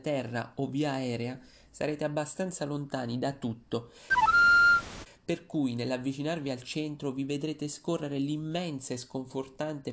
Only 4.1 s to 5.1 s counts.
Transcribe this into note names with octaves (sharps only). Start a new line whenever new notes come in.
G6
B5
A5
E6
F6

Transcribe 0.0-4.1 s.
terra o via aerea, sarete abbastanza lontani da tutto,